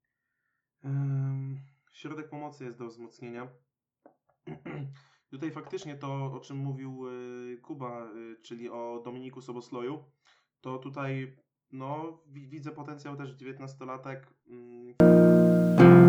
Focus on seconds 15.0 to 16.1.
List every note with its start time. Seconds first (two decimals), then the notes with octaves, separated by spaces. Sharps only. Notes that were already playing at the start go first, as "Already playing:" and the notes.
Already playing: A#2 F3 A#3 D#4
15.78 C2 C3 F3